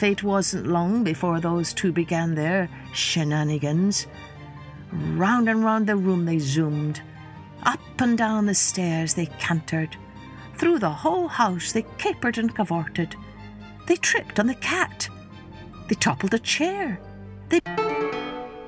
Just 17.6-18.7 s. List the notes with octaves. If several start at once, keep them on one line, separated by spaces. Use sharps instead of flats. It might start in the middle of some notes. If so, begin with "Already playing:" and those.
F3
A4
D4
F#3
B3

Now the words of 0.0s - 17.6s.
it wasn't long before those two began their shenanigans. Round and round the room they zoomed. Up and down the stairs they cantered. Through the whole house they capered and cavorted. They tripped on the cat. They toppled a chair. They